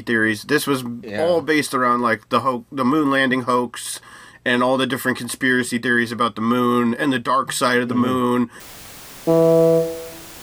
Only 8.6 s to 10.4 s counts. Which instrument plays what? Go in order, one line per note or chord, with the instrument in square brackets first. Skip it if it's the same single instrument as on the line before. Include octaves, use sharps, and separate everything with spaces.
[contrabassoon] E3